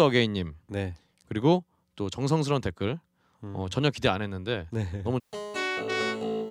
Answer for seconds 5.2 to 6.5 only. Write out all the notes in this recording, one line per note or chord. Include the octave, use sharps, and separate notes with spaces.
G#3
D4 F#4
A1
F#4
A2
A1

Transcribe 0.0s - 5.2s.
어게인님 네. 그리고 또 정성스러운 댓글 음. 어, 전혀 기대 안 했는데 네. 너무